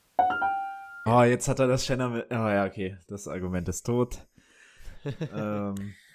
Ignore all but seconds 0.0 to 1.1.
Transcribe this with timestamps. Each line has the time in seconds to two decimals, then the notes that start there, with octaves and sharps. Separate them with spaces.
0.19 F#5
0.30 F6
0.42 G5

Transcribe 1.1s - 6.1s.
Oh, jetzt hat er das Shannon mit. Oh ja, okay. Das Argument ist tot. ähm,